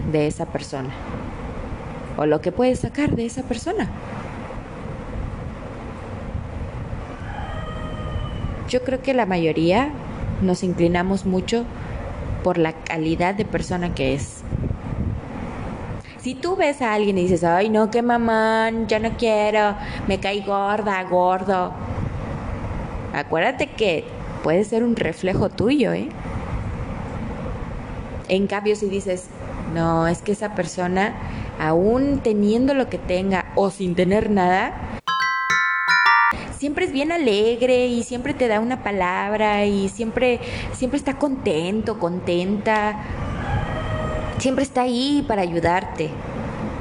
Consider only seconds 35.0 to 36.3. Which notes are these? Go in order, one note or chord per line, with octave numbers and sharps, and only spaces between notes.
C6 E6 G#6
G6 B6
E6 F6 A6 B6 C#7
B5 F6 F#6 A6 A#6 D7
A#5 D6 A#6 B6